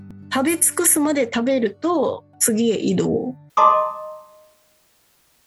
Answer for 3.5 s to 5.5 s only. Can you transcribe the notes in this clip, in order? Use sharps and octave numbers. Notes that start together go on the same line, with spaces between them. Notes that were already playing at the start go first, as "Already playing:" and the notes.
D#5 A5 A#5 C6 D6 D#6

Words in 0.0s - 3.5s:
食べ尽くすまで食べると次へ移動。